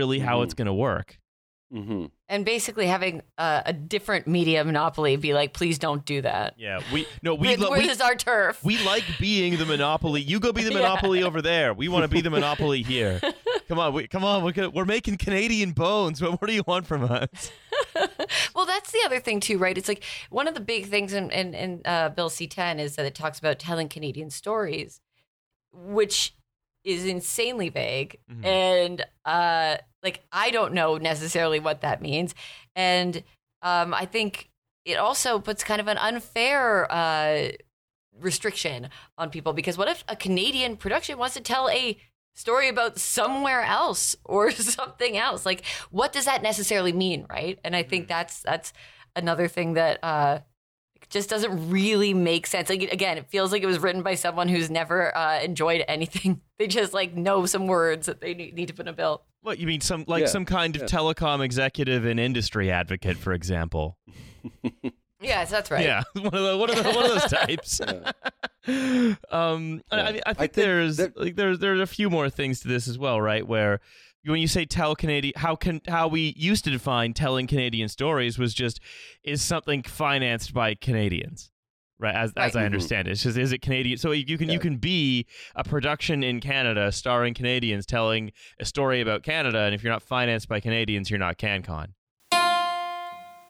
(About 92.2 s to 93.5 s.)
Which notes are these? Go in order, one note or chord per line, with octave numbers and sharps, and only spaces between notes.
F4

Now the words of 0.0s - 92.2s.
really how it's mm. going to work. Hmm And basically having uh, a different media monopoly be like, please don't do that. Yeah, we no we lo- we, is our turf? we like being the monopoly. You go be the Yeah. monopoly over there. We want to be the monopoly here. Come on, we, come on. We're, gonna, we're making Canadian bones. But what do you want from us? Well, that's the other thing too, right? It's like one of the big things in, in, in uh, Bill C-10 is that it talks about telling Canadian stories, which is insanely vague, Mhm. and uh, like I don't know necessarily what that means, and um, I think it also puts kind of an unfair uh, restriction on people because what if a Canadian production wants to tell a story about somewhere else or something else? Like what does that necessarily mean right? And i think that's that's another thing that uh just doesn't really make sense like again it feels like it was written by someone who's never uh, enjoyed anything they just like know some words that they need need to put in a bill What you mean? Some like Yeah, some kind of yeah. telecom executive and industry advocate, for example. yes that's right Yeah, one of, the, one, of the, one of those types. um, I- I, mean, I think think there's that- like there's there's a few more things to this as well, right? Where when you say tell Canadian, how can how we used to define telling Canadian stories was just is something financed by Canadians. Right, as, as I Right. understand it, it's just is it Canadian? So you can you can be a production in Canada starring Canadians telling a story about Canada, and if you're not financed by Canadians, you're not CanCon.